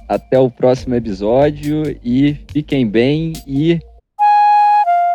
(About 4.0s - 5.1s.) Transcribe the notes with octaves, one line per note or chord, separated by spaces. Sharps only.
G#5
F5